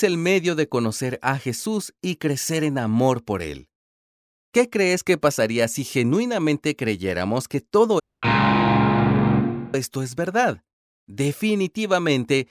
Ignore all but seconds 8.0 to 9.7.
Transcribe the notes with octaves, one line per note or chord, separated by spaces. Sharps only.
C#2 A#2